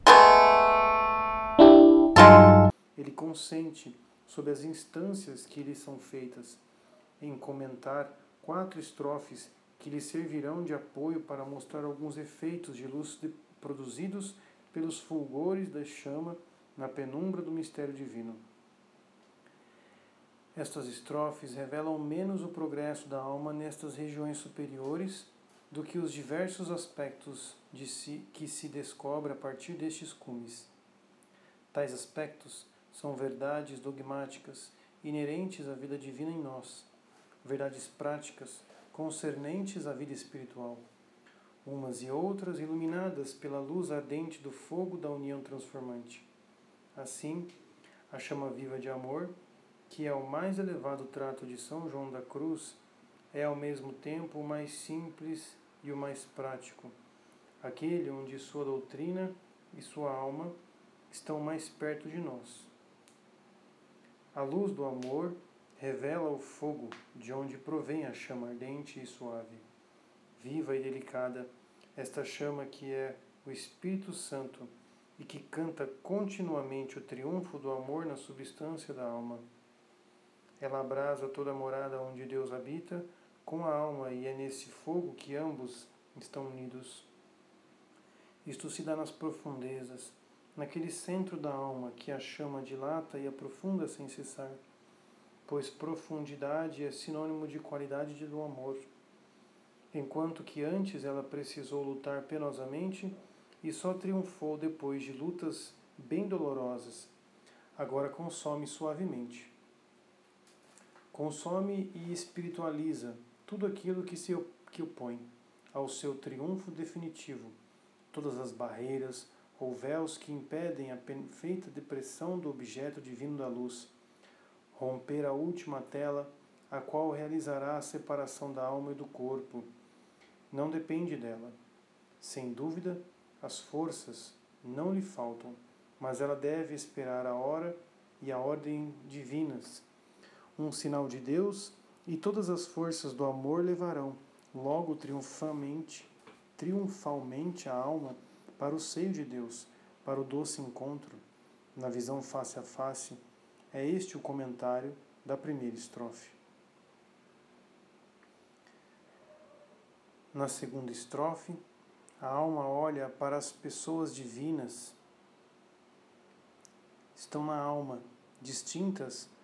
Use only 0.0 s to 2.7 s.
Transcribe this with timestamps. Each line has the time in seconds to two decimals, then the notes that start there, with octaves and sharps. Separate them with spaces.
0.07 G#3 A3 B3
1.59 D4 E4 G4
2.16 G2 F#3 G#3 D#4 F4 A4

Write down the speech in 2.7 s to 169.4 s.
Ele consente sob as instâncias que lhe são feitas, em comentar quatro estrofes que lhe servirão de apoio para mostrar alguns efeitos de luz produzidos pelos fulgores da chama na penumbra do mistério divino. Estas estrofes revelam menos o progresso da alma nestas regiões superiores do que os diversos aspectos de si que se descobre a partir destes cumes. Tais aspectos são verdades dogmáticas inerentes à vida divina em nós, verdades práticas concernentes à vida espiritual, umas e outras iluminadas pela luz ardente do fogo da união transformante. Assim, a chama viva de amor, que é o mais elevado trato de São João da Cruz, é ao mesmo tempo o mais simples e o mais prático, aquele onde sua doutrina e sua alma estão mais perto de nós. A luz do amor revela o fogo de onde provém a chama ardente e suave. Viva e delicada, esta chama que é o Espírito Santo e que canta continuamente o triunfo do amor na substância da alma. Ela abrasa toda a morada onde Deus habita com a alma e é nesse fogo que ambos estão unidos. Isto se dá nas profundezas naquele centro da alma que a chama dilata e aprofunda sem cessar, pois profundidade é sinônimo de qualidade do amor. Enquanto que antes ela precisou lutar penosamente e só triunfou depois de lutas bem dolorosas, agora consome suavemente. Consome e espiritualiza tudo aquilo que se que opõe ao seu triunfo definitivo, todas as barreiras, ou véus que impedem a perfeita depressão do objeto divino da luz, romper a última tela, a qual realizará a separação da alma e do corpo. Não depende dela. Sem dúvida, as forças não lhe faltam, mas ela deve esperar a hora e a ordem divinas. Um sinal de Deus e todas as forças do amor levarão, logo triunfalmente, triunfalmente a alma para o seio de Deus, para o doce encontro, na visão face a face, é este o comentário da primeira estrofe. Na segunda estrofe, a alma olha para as pessoas divinas. Estão na alma, distintas